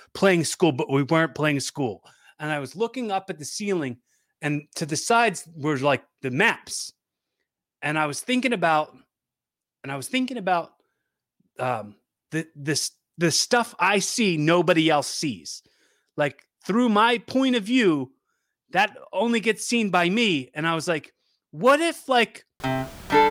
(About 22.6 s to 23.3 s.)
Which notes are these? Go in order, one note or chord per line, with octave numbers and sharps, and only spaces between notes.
C3
G3 D4 A4